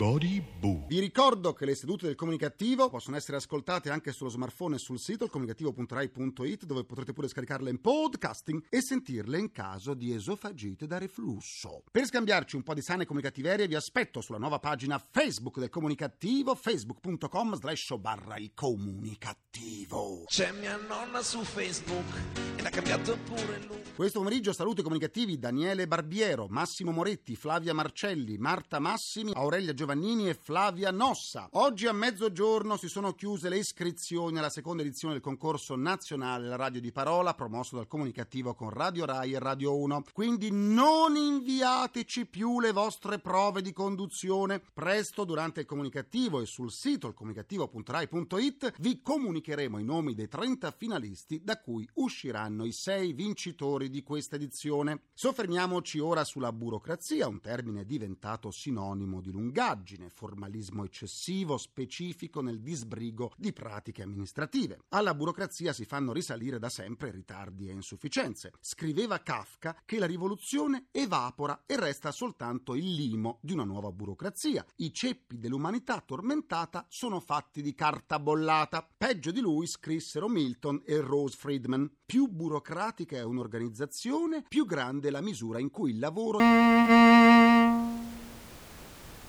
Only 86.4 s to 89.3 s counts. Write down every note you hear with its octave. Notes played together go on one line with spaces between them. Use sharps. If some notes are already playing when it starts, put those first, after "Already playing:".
Already playing: A#3
A#3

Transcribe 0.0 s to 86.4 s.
body boo. Vi ricordo che le sedute del comunicativo possono essere ascoltate anche sullo smartphone e sul sito comunicativo.rai.it dove potrete pure scaricarle in podcasting e sentirle in caso di esofagite da reflusso. Per scambiarci un po' di sane comunicativerie vi aspetto sulla nuova pagina Facebook del comunicativo facebook.com slash barra il comunicativo. C'è mia nonna su Facebook e l'ha cambiato pure look. Questo pomeriggio saluti comunicativi Daniele Barbiero, Massimo Moretti, Flavia Marcelli, Marta Massimi, Aurelia Giovannini e Flavia Nossa. Oggi a mezzogiorno si sono chiuse le iscrizioni alla seconda edizione del concorso nazionale La Radio di Parola promosso dal comunicativo con Radio Rai e Radio 1. Quindi non inviateci più le vostre prove di conduzione. Presto durante il comunicativo e sul sito ilcomunicativo.rai.it vi comunicheremo i nomi dei 30 finalisti da cui usciranno i 6 vincitori di questa edizione. Soffermiamoci ora sulla burocrazia, un termine diventato sinonimo di lungaggine, formalismo eccessivo, specifico nel disbrigo di pratiche amministrative. Alla burocrazia si fanno risalire da sempre ritardi e insufficienze. Scriveva Kafka che la rivoluzione evapora e resta soltanto il limo di una nuova burocrazia. I ceppi dell'umanità tormentata sono fatti di carta bollata. Peggio di lui scrissero Milton e Rose Friedman. Più burocratica è un'organizzazione, più grande è la misura in cui il lavoro